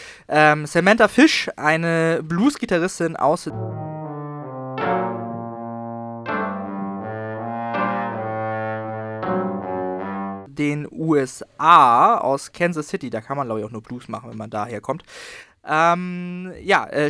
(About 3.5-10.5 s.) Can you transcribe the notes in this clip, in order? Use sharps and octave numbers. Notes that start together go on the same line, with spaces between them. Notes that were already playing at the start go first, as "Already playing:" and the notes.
Already playing: A2 F#3
D#3
D3
C3
A#2 F#3 A#3 D4 A4
A#2
A#2
G2 A3 D4 G4 C5
G2
A2
A#2
G3 D4 G4 C5
A2
A2
G2 A#2 F#3 C4
F#2
G2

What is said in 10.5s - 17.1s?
den USA, aus Kansas City. Da kann man, glaube ich, auch nur Blues machen, wenn man daher kommt. Ähm, ja, äh,